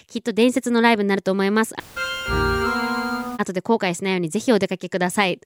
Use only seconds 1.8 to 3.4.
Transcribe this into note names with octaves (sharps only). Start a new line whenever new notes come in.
C5 F6
A#1 F2 D#3 A#3 G4
B3 C6 E6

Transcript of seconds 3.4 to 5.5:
後で後悔しないようにぜひお出かけください。